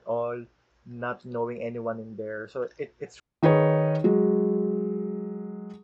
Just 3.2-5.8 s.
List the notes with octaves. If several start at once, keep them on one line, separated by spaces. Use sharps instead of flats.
D#3 D#4 G#4 B4 C#5
F#3 G#3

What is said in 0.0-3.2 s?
all, not knowing anyone in there. So it it's